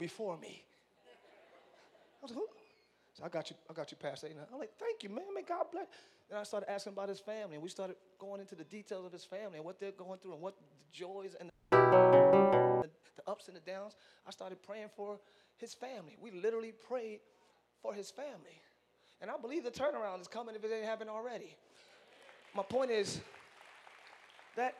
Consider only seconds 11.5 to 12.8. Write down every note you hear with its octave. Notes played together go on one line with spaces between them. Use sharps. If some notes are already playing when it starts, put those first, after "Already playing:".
B2 E4 G4
F#3
C#3
G3
B2